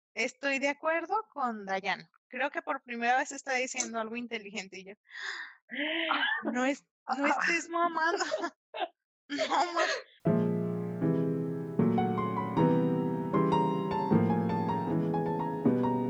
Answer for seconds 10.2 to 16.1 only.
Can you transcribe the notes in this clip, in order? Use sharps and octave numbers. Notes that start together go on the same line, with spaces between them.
A#2 F3 G#3 E5
C3 E3 G#3
A#2 F#3 A3
F#5
C6
B5
C3 E3 G3 B3 A#5
C#3 E3 G3 C6
A#5
A5
A2 F3 A#3
G#5
A5
A#5
C#3 E3 G#3 B3
G#5
A5
A#5
B2 G3 B3
A#5